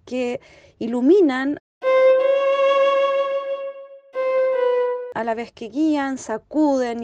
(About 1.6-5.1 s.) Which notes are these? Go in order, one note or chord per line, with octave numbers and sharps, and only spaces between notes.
C5
C#5
C5
B4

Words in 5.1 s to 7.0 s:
a la vez que guían, sacuden